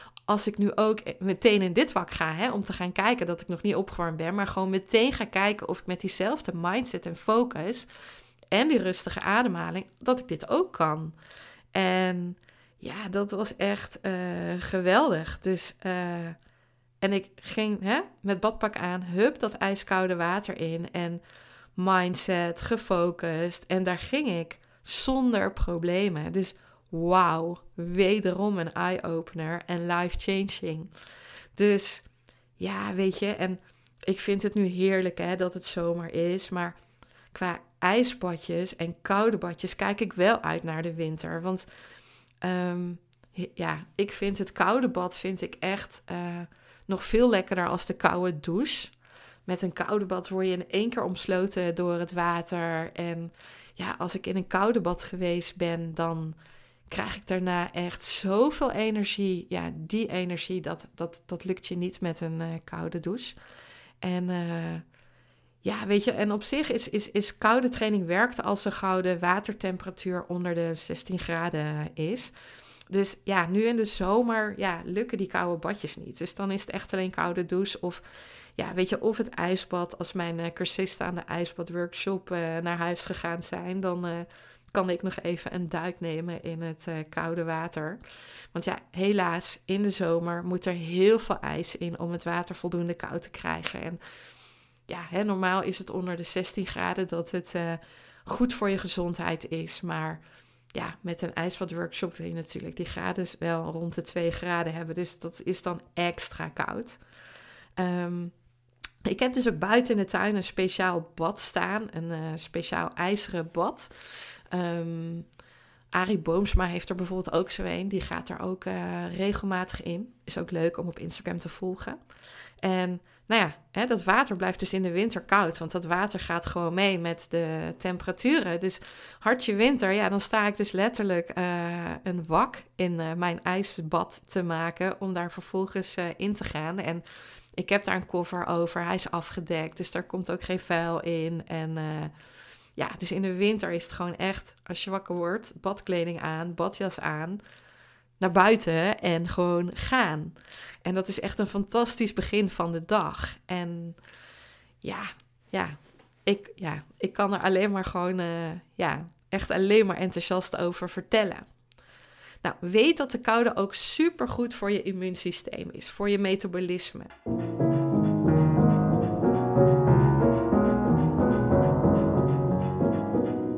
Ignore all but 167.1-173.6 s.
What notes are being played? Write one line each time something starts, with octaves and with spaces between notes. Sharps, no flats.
A#1 A#2 A#3 E4
C#3 E3 A#3 E4
G#2 D#3 G#3 D#4
F#1 F#2 D#3
G#1 G#2 D#3 A#3
A#1 G#2 E3 A#3
B2 F#3 A#3 C#4 F#4
D#2 C#3 F#3 C#4 F#4
C#2 C#3 E3
A#2 A#3 E4 A#4 C#5
B1 B2 G#3 C#4
E2 D#3 A#3
B1 A#2 G#3 B3
G#1 F#2 C#3 F#3
G#1 F#2 E3 G#3
D#2 C#3 F#3
F#2 C#3 F#3
G#2 E3 A#3 C#4 E4
A#2 F#3 B3 D#4 A#4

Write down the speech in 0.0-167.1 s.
Als ik nu ook meteen in dit vak ga, hè, om te gaan kijken dat ik nog niet opgewarmd ben, maar gewoon meteen ga kijken of ik met diezelfde mindset en focus en die rustige ademhaling, dat ik dit ook kan. En ja, dat was echt uh, geweldig. Dus, uh, en ik ging hè, met badpak aan, hup dat ijskoude water in en mindset, gefocust. En daar ging ik zonder problemen. Dus wauw, wederom een eye-opener en life-changing. Dus ja, weet je, en ik vind het nu heerlijk hè, dat het zomer is, maar qua ijsbadjes en koude badjes kijk ik wel uit naar de winter. Want um, ja, ik vind het koude bad vind ik echt uh, nog veel lekkerder als de koude douche. Met een koude bad word je in één keer omsloten door het water. En ja, als ik in een koude bad geweest ben, dan krijg ik daarna echt zoveel energie. Ja, die energie, dat, dat, dat lukt je niet met een uh, koude douche. En uh, ja, weet je, en op zich is, is, is koude training werkt als de gouden watertemperatuur onder de 16 graden is. Dus ja, nu in de zomer ja, lukken die koude badjes niet. Dus dan is het echt alleen koude douche of ja, weet je, of het ijsbad. Als mijn uh, cursisten aan de ijsbadworkshop uh, naar huis gegaan zijn, dan kan ik nog even een duik nemen in het koude water. Want ja, helaas, in de zomer moet er heel veel ijs in om het water voldoende koud te krijgen. En ja, hè, normaal is het onder de 16 graden dat het goed voor je gezondheid is. Maar ja, met een ijsbadworkshop wil je natuurlijk die graden wel rond de 2 graden hebben. Dus dat is dan extra koud. Um, ik heb dus ook buiten in de tuin een speciaal bad staan, een uh, speciaal ijzeren bad. Um, Arie Boomsma heeft er bijvoorbeeld ook zo een. Die gaat er ook uh, regelmatig in. Is ook leuk om op Instagram te volgen. En nou ja, hè, dat water blijft dus in de winter koud. Want dat water gaat gewoon mee met de temperaturen. Dus hartje winter, ja, dan sta ik dus letterlijk uh, een wak in mijn ijsbad te maken. Om daar vervolgens in te gaan. En ik heb daar een koffer over. Hij is afgedekt, dus daar komt ook geen vuil in. En uh, ja, dus in de winter is het gewoon echt, als je wakker wordt, badkleding aan, badjas aan, naar buiten en gewoon gaan. En dat is echt een fantastisch begin van de dag. En ja, ja, ik, ja, ik kan er alleen maar gewoon, uh, ja, echt alleen maar enthousiast over vertellen. Nou, weet dat de koude ook super goed voor je immuunsysteem is, voor je metabolisme.